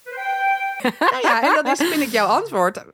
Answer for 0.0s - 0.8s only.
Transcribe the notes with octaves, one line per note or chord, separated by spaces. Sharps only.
B4
C5
G5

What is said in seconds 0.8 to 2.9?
Nou ja, en dat is, vind ik jouw antwoord.